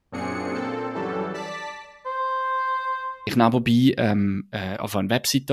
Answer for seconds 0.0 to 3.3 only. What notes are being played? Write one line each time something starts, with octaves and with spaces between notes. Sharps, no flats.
F#2 A#2 C4 D4 G#4 C#7
A#2 C4 A4
F#2 E3 F#3 G3 A4
D5 A5 B6
C5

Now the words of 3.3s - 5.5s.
ich nebenbei ähm, äh, auf eine Webseite